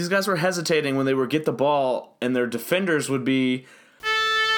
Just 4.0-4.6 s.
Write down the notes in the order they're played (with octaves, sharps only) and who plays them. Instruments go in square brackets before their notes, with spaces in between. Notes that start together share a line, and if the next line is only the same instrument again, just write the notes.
[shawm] A4